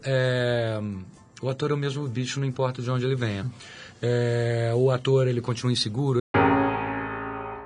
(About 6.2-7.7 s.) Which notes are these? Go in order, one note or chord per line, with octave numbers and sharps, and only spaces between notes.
A1 C3 C#4 G#4 A#4 G#5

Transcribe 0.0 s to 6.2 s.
É, o ator é o mesmo bicho, não importa de onde ele venha. É, o ator, ele continua inseguro,